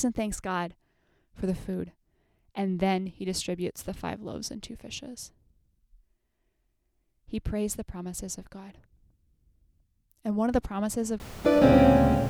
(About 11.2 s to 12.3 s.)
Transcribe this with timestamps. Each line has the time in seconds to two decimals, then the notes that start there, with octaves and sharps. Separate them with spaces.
11.45 D4 E4 B4 D5
11.62 D2 A#2 C#3 G#3 C4 C#4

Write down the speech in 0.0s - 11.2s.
and thanks God for the food, and then he distributes the five loaves and two fishes. He prays the promises of God. And one of the promises of